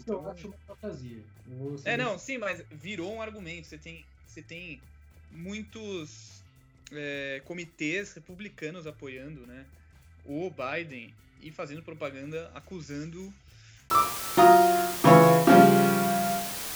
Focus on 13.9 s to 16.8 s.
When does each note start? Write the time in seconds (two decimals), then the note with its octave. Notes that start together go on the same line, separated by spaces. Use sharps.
13.91 D6 E6
14.37 F#3 F4 A#5 D#6
15.04 C#3 E3 F4 C#5
15.47 C#3 F3 G3